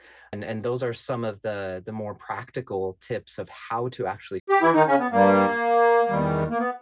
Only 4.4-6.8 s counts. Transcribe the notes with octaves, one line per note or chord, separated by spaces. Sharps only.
G4
E3 E4
D#3 D#4
C#3 C#4
B3
G2 G3 A#3
E2 D#3 G3
A#3
B3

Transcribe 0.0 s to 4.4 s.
And, and those are some of the, the more practical tips of how to actually